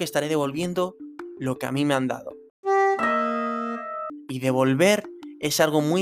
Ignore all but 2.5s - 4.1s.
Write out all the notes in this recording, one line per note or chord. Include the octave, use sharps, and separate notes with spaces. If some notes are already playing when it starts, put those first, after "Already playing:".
G4
A#3 D#5 E5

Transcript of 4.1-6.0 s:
Y devolver es algo muy